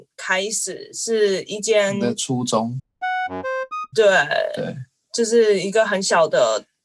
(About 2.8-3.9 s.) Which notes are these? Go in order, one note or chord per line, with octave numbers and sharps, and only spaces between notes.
F#5
F#2
C5
D#6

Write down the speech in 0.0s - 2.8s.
开始是一间的初衷。